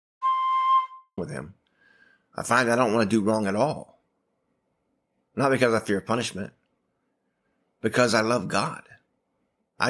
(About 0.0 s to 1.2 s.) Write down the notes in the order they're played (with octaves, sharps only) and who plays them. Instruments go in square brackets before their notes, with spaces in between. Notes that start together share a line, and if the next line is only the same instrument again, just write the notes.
[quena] C6